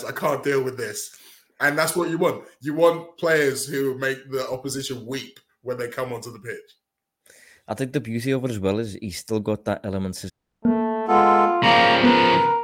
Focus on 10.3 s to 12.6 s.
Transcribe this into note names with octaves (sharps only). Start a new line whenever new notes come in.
A3 A#3
G#3 B3 F4 A4
C#3 F3 G3 A#3 A#5
B3 A#4 B4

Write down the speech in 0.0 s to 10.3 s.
I can't deal with this. And that's what you want. You want players who make the opposition weep when they come onto the pitch. I think the beauty of it as well is he's still got that element of